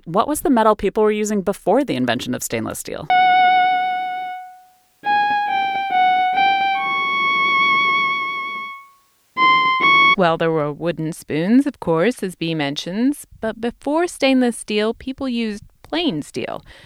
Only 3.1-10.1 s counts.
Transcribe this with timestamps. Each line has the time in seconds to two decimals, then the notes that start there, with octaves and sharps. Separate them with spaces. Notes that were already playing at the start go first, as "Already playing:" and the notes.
Already playing: F#5
5.05 G#5
5.49 G5
5.92 F#5
6.35 G5
6.79 C#6
9.39 C6
9.82 C#6